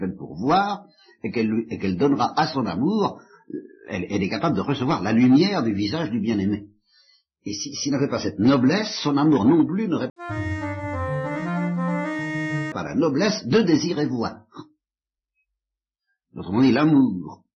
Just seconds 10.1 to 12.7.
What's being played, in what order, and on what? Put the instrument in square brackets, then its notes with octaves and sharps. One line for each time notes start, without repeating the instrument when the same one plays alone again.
[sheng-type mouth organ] F4
[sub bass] G#2 [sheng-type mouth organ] D#4
[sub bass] G2
F2
G2
[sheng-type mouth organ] D4
D4
[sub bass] G2
[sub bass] F2 [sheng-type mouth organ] C4
[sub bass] D3
[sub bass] D#3 [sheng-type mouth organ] D4
[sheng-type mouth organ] D#4
[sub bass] F3
[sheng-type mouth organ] F4
D4
C4
D4
D#4
[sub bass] D#3
D#3
D3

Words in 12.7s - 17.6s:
pas la noblesse de désirer voir. Autrement dit, l'amour